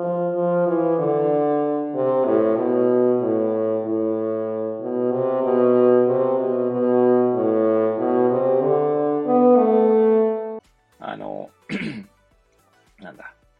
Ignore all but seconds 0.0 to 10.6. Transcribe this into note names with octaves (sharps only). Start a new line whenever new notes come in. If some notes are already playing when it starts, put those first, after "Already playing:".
Already playing: F3
F3
E3
D3
C3
A2
B2
A2
A2
B2
C3
B2
C3
B2
B2
A2
B2
C3
D3
B3
A3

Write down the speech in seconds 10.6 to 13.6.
あの、なんだ。